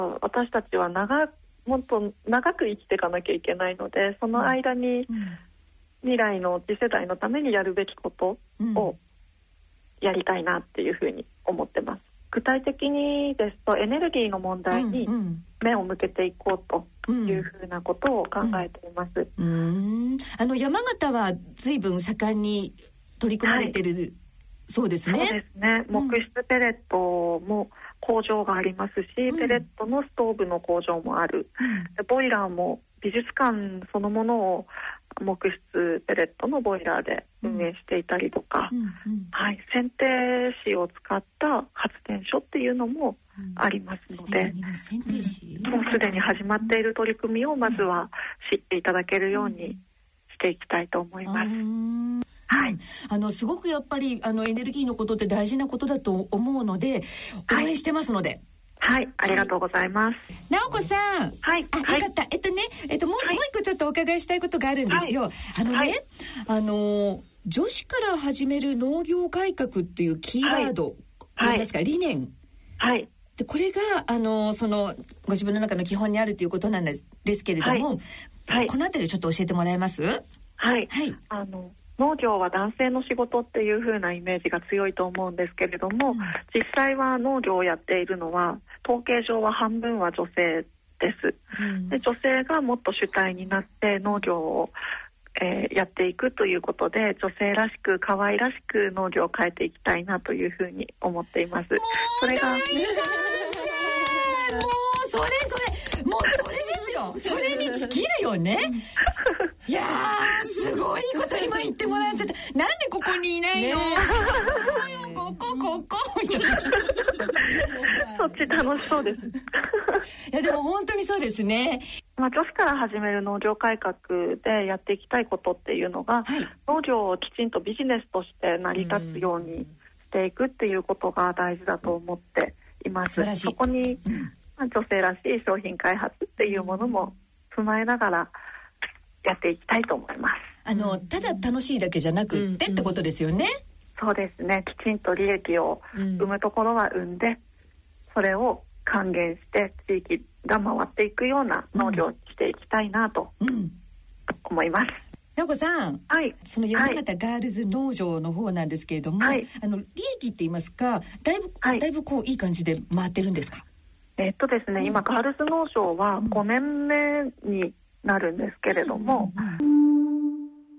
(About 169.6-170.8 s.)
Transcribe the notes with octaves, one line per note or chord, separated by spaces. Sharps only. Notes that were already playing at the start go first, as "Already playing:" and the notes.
Already playing: D4